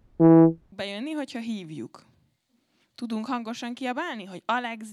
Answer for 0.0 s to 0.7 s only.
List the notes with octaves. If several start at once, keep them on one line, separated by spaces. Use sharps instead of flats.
E3